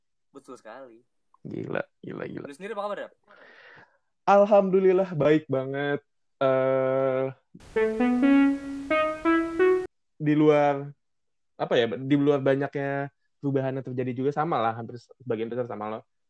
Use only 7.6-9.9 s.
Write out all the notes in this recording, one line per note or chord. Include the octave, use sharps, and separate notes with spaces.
A3
B3
C#4
D#4
E4
F#4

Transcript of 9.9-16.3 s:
di luar apa ya? Di luar banyaknya perubahan yang terjadi juga sama lah, hampir sebagian besar sama lo.